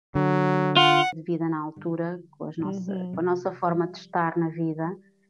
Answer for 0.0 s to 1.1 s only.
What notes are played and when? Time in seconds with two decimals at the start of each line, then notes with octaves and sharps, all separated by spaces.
0.15 D3 F#3
0.77 F4 F#5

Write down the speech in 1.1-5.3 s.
de vida na altura, com, nossa, uhum. com a nossa forma de estar na vida.